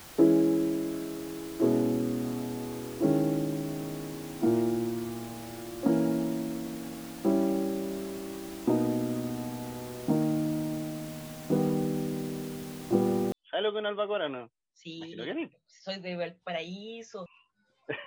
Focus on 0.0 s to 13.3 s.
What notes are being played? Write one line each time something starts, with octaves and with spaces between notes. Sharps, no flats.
E3 G#3 C#4 E4
B2 G#3 C#4 E4
D#3 G#3 C#4 E4
A#2 A#3 E4
E3 A#3 C#4
G3 C#4 E4
B2 A#3 D#4
D#3 A#3 D#4
D#3 G3 B3
A#2 G3 B3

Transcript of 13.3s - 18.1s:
¿Sabe lo que es Albacora no? Sí, Imagino que sí. soy de Valparaíso.